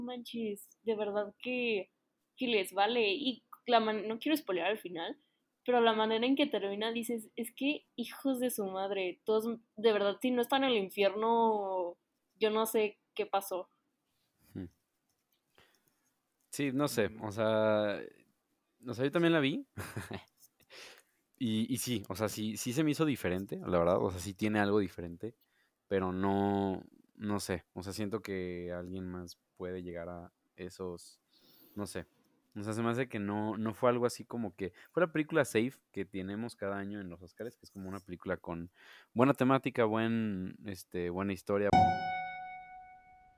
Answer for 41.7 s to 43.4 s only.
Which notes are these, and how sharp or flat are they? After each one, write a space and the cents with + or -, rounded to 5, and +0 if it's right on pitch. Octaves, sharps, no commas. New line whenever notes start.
F#5 +5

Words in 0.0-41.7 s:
manches, de verdad que, que les vale. Y la no quiero spoiler al final, pero la manera en que termina dices, es que hijos de su madre, todos, de verdad, si no están en el infierno, yo no sé qué pasó. Hmm. Sí, no sé, o sea, o sea, yo también la vi. Y, y, sí, o sea, sí, sí se me hizo diferente, la verdad, o sea, sí tiene algo diferente, pero no, no sé, o sea, siento que alguien más puede llegar a esos, no sé, o sea, se me hace que no, no fue algo así como que fue la película Safe que tenemos cada año en los Oscars, que es como una película con buena temática, buen, este, buena historia,